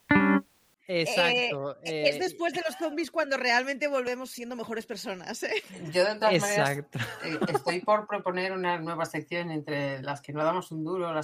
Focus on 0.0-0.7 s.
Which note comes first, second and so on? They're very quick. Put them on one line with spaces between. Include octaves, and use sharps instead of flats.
D4 G3 C#4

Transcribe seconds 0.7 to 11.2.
Exacto. Eh, es eh, después de los zombies cuando realmente volvemos siendo mejores personas. ¿eh? Yo de todas Exacto. maneras estoy por proponer una nueva sección entre las que no damos un duro, la